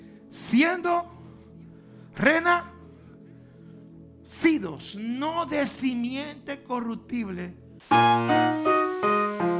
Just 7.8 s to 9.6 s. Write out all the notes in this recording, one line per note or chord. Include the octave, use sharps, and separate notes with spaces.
A#2 G#5
D#4 F#5
F#4 D#5
G#3 D#5
F3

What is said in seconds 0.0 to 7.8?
siendo renacidos, no de simiente corruptible,